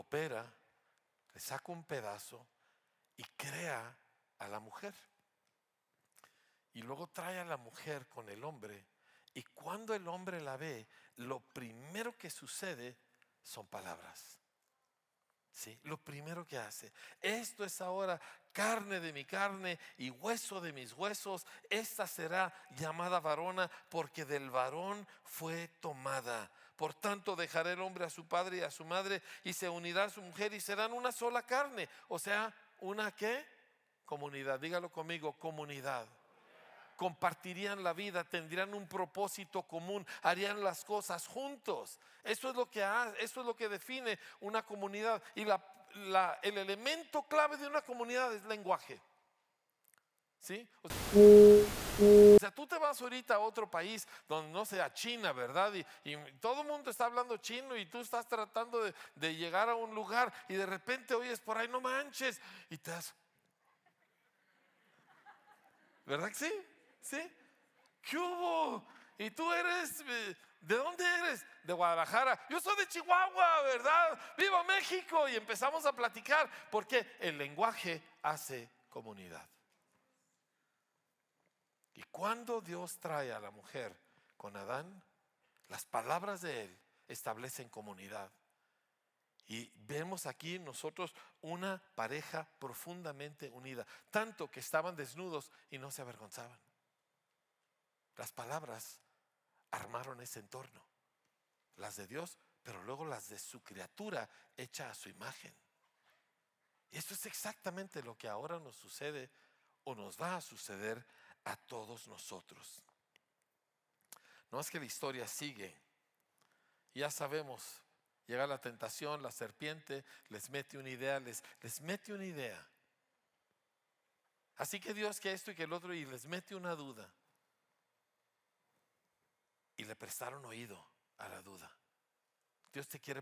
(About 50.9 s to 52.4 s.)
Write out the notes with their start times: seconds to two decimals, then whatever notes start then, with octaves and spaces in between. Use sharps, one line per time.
51.15 G#3
52.00 G#3